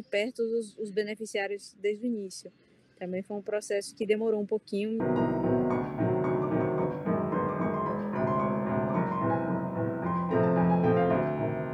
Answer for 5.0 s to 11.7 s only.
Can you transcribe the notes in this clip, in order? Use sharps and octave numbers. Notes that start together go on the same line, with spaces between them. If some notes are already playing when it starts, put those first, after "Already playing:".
Already playing: C2 C3 D#3 F#3 B3
C2 A#5
C3 D#3 F#3 B3
D2 C#6
C3 D#3 F#3
D2 C#6
D6
C3 D#3 F#3
C#6
G1 C#6
F#2 D#3 G#3
G1 C6
D6
F#2 D#3 G#3 C#6
C6
E1 B5
D2 C3 B5
C6
E1 C#6
D2 C3
D6
F#1 C#6
C6
E2 C3
G#5
F#1
E2 C3
F2 C6
B5
C3 F3 A3 C4 A#5
A5
F2 G#5
G#5
C3 F3 A3 C4 G5
F5
D2 E5
C3 D#3